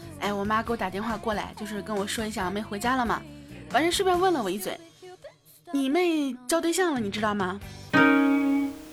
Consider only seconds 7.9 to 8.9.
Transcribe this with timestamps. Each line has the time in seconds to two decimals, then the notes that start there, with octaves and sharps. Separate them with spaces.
7.93 C#4 D#4 A#4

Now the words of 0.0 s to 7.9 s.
哎，我妈给我打电话过来，就是跟我说一下我妹回家了嘛。完事顺便问了我一嘴，你妹交对象了，你知道吗？